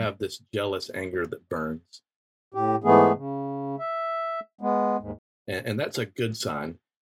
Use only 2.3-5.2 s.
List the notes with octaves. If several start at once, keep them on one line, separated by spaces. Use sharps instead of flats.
A2 G4
G#2 E3 A3 B3 G#4
C#3
E5
G#3 B3
D#2 G#2